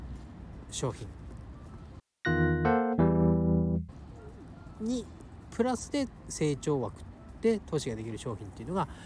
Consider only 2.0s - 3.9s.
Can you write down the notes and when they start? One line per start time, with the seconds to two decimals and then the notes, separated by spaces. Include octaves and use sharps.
2.25 E2 D#3 F4 F#6 A#6
2.65 A#3 A4 C5 F#5
2.98 E2 E3 G3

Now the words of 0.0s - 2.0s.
商品